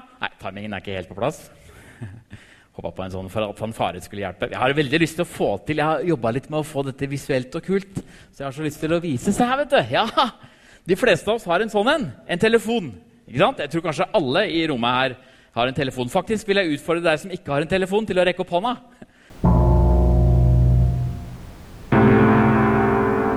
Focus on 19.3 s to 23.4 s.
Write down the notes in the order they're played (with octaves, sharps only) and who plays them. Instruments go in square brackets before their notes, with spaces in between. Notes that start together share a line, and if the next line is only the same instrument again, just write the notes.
[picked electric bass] B1 F2 B2 F3
[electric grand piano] C#2 A2 C3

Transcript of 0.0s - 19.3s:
Nei, timingen er ikke helt på plass. Håpa på en sånn for at fanfare skulle hjelpe. Jeg har veldig lyst til å få til, jeg har jobba litt med å få dette visuelt og kult. Så jeg har så lyst til å vise. Se her, vet du! Ja, De fleste av oss har en sånn en. En telefon. Ikke sant? Jeg tror kanskje alle i rommet her har en telefon. Faktisk vil jeg utfordre deg som ikke har en telefon, til å rekke opp hånda.